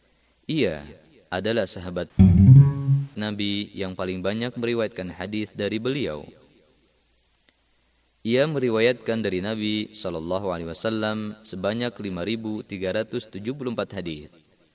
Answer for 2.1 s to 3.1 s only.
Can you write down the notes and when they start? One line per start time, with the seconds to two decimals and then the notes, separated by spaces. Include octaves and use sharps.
2.19 F#2
2.28 F2
2.37 G2
2.46 C3
2.56 C#3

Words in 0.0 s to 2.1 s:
Ia adalah sahabat